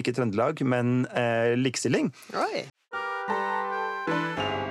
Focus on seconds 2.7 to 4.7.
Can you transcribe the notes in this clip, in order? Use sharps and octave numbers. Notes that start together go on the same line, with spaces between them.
G4 A#4 B4 D6 F6
G3 A4 A#5 C6
G5
E3 D4 A4 B4
G1 C2 G#2 C3 G#3 G#5 F7